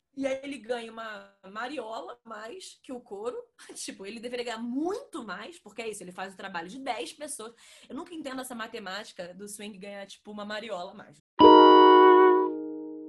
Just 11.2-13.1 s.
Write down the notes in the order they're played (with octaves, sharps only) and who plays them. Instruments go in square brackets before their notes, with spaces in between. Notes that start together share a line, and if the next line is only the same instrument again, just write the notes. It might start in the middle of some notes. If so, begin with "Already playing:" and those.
[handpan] D#4 G#4 A#4 [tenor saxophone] F#4 [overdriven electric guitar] B5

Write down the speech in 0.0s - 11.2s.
E aí ele ganha uma mariola mais que o coro. tipo, ele deveria ganhar muito mais, porque é isso, ele faz o trabalho de 10 pessoas. Eu nunca entendo essa matemática do swing ganhar, tipo, uma mariola mais.